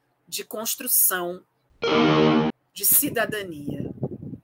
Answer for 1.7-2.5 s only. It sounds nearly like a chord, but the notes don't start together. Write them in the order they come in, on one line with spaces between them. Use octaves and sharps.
A#4 G4 D#4 A#3